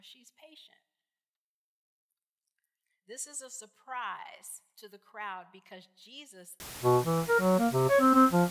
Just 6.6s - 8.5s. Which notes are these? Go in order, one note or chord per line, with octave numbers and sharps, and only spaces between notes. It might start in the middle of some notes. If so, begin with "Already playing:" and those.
B2
E3
A#4
F#3
A#3
C3
C#5
C4
C4
F3